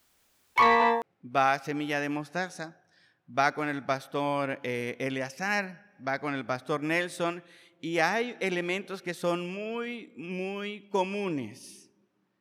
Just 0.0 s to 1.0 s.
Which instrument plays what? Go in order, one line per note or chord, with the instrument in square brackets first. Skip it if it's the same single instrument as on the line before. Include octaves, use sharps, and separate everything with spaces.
[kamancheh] A#3 A5 [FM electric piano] B5 D6 B6 [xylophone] C#6 C#7